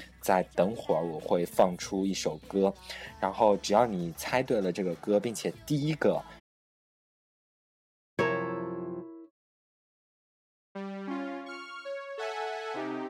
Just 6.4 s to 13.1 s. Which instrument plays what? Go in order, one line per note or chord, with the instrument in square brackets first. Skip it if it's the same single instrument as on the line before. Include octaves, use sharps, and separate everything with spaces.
[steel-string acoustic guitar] F#2 C3 F3 [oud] E4 A#4 [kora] C#5
[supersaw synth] G3
C#4 F4
C#6 F6
C#5
A4 E5 F#5 G#5
C3 D#4 G4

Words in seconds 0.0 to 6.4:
在等会儿我会放出一首歌，然后只要你猜对了这个歌，并且第一个